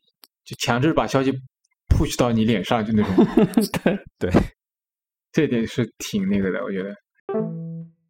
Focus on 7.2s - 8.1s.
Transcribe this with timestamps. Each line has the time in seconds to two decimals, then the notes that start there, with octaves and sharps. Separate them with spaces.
7.29 G4
7.34 A3
7.39 E3